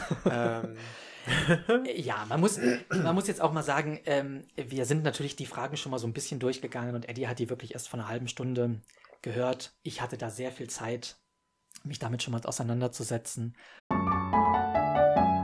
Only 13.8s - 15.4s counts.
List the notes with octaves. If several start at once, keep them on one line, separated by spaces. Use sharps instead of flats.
F#2 A5 C#6
D6
A5 C#6
A3 G#5 B5
B5
F#5 A5
D3 E5 G#5
D5 F#5
F#2 E5 G#5